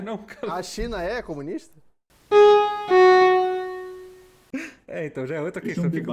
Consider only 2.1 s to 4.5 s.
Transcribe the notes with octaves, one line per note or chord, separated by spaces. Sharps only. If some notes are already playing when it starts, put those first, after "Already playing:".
G#4
F#4